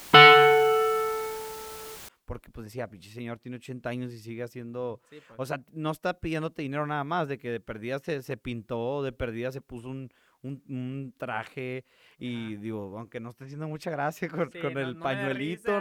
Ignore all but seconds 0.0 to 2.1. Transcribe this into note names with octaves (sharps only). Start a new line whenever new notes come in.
A4 F#5